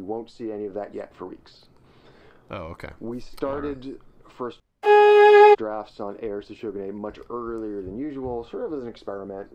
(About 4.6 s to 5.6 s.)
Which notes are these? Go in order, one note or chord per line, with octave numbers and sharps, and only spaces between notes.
G#4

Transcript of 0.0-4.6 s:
won't see any of that yet for weeks. Oh, okay. We started first